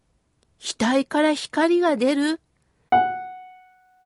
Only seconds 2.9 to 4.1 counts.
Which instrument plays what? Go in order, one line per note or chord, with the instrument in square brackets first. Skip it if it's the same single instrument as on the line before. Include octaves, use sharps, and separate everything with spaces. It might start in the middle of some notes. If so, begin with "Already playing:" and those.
[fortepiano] F#5